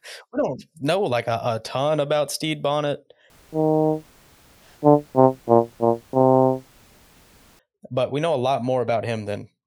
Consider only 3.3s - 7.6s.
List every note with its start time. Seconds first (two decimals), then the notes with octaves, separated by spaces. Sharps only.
3.55 D#3
4.84 D3
5.17 C3
5.49 A#2
5.81 A#2
6.14 C3